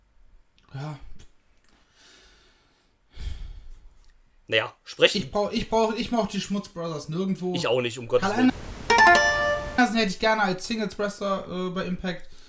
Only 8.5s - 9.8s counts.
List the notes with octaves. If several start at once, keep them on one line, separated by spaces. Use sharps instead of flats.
A#4
A5
F4
D5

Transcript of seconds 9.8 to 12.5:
Anderson hätte ich gerne als Singles Wrestler äh, bei Impact.